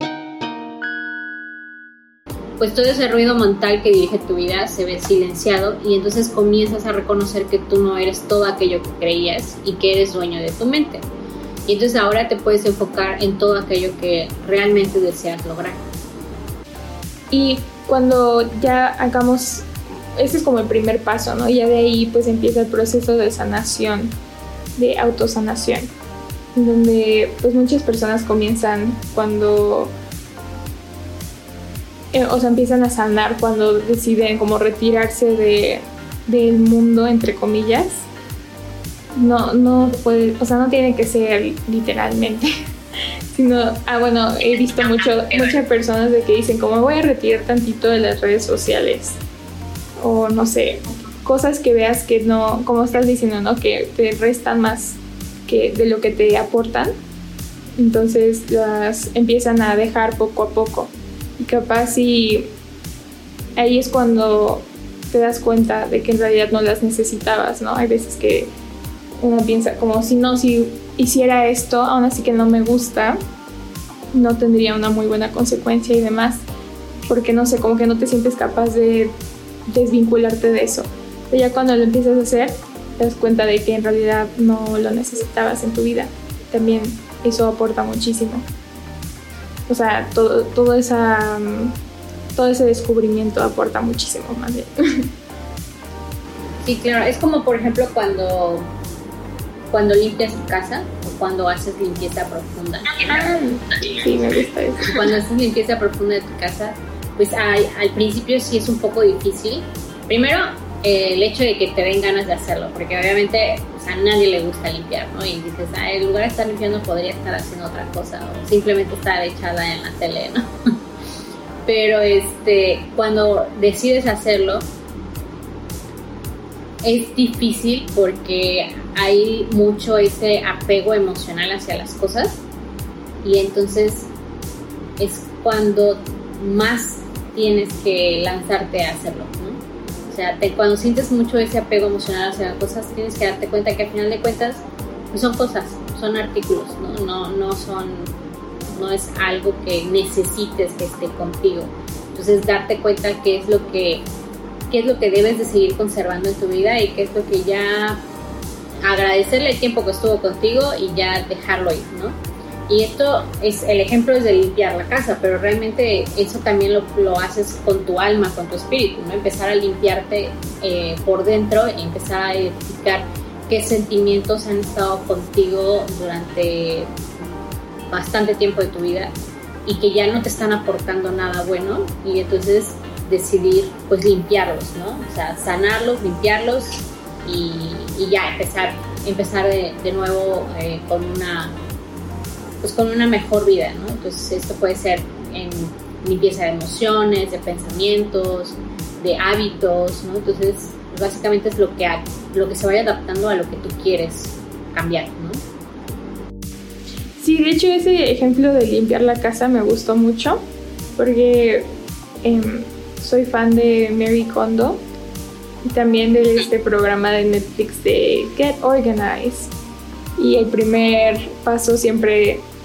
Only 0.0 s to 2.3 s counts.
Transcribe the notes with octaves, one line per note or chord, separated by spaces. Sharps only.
D#4 F#5 G5
A#3 D#4 D#5
F#6 G#6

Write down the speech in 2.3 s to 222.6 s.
pues todo ese ruido mental que dirige tu vida se ve silenciado y entonces comienzas a reconocer que tú no eres todo aquello que creías y que eres dueño de tu mente. Y entonces ahora te puedes enfocar en todo aquello que realmente deseas lograr. Y cuando ya hagamos, ese es como el primer paso, ¿no? Ya de ahí pues empieza el proceso de sanación, de autosanación, donde pues muchas personas comienzan cuando eh, o sea, empiezan a sanar cuando deciden como retirarse de, del mundo, entre comillas. No, no puede, o sea, no tiene que ser literalmente, sino, ah, bueno, he visto mucho, muchas personas de que dicen como voy a retirar tantito de las redes sociales, o no sé, cosas que veas que no, como estás diciendo, ¿no? Que te restan más que de lo que te aportan, entonces las empiezan a dejar poco a poco. Y capaz si ahí es cuando te das cuenta de que en realidad no las necesitabas, ¿no? Hay veces que uno piensa como si no, si hiciera esto, aún así que no me gusta, no tendría una muy buena consecuencia y demás, porque no sé, como que no te sientes capaz de desvincularte de eso. Pero ya cuando lo empiezas a hacer, te das cuenta de que en realidad no lo necesitabas en tu vida. También eso aporta muchísimo o sea, todo, todo, esa, todo ese descubrimiento aporta muchísimo más bien. Sí, claro, es como por ejemplo cuando, cuando limpias tu casa o cuando haces limpieza profunda. Sí, me gusta eso. Cuando haces limpieza profunda de tu casa, pues al, al principio sí es un poco difícil. Primero, eh, el hecho de que te den ganas de hacerlo, porque obviamente a nadie le gusta limpiar, ¿no? Y dices, ah, en lugar de estar limpiando podría estar haciendo otra cosa o simplemente estar echada en la tele, ¿no? Pero este, cuando decides hacerlo, es difícil porque hay mucho ese apego emocional hacia las cosas y entonces es cuando más tienes que lanzarte a hacerlo. O sea, cuando sientes mucho ese apego emocional hacia las cosas, tienes que darte cuenta que al final de cuentas pues son cosas, son artículos, ¿no? No, no son, no es algo que necesites que esté contigo. Entonces, darte cuenta qué es lo que, qué es lo que debes de seguir conservando en tu vida y qué es lo que ya agradecerle el tiempo que estuvo contigo y ya dejarlo ir, ¿no? Y esto es el ejemplo es de limpiar la casa, pero realmente eso también lo, lo haces con tu alma, con tu espíritu, ¿no? Empezar a limpiarte eh, por dentro y empezar a identificar qué sentimientos han estado contigo durante bastante tiempo de tu vida y que ya no te están aportando nada bueno y entonces decidir pues limpiarlos, ¿no? O sea, sanarlos, limpiarlos y, ya empezar, empezar de, de nuevo eh, con una pues con una mejor vida, ¿no? Entonces esto puede ser en limpieza de emociones, de pensamientos, de hábitos, ¿no? Entonces básicamente es lo que, lo que se vaya adaptando a lo que tú quieres cambiar, ¿no? Sí, de hecho ese ejemplo de limpiar la casa me gustó mucho porque em, soy fan de Mary Kondo y también de este programa de Netflix de Get Organized. Y el primer paso siempre